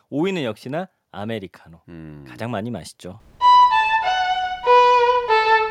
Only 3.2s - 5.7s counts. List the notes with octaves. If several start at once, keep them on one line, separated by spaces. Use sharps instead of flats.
B5
A5
F#5
B4
A4